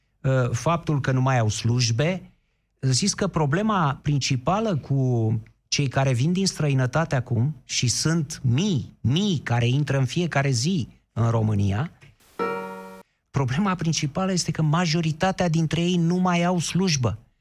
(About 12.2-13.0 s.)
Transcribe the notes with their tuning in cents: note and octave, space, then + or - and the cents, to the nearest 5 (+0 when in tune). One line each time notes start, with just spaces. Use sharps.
F#3 +40 A#4 +0 E6 +10